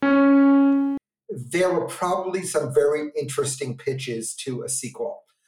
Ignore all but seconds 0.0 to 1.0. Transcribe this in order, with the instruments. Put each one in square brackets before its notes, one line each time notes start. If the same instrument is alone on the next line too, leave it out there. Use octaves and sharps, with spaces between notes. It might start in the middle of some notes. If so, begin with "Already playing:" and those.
[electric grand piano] C#4